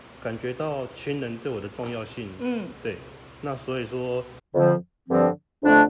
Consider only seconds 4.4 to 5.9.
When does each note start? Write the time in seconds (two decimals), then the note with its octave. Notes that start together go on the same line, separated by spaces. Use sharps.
4.53 F2 D3 F3
5.09 G2 D3 F3 C4
5.64 F2 D3 A3 D4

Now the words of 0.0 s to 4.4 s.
感觉到亲人对我的重要性，嗯，对，那所以说